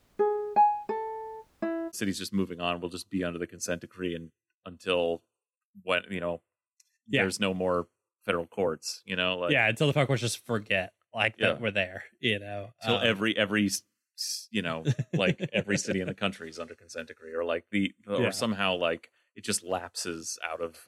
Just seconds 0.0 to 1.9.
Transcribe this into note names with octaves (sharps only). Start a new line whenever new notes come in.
G#4
G#5
A4
E4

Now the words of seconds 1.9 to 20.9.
city's just moving on, we'll just be under the consent decree and until when you know, there's no more federal courts, you know? Like, yeah, until the federal courts just forget like that we're there, you know? Until um, every every you know, like every city in the country is under consent decree, or like the or somehow like it just lapses out of.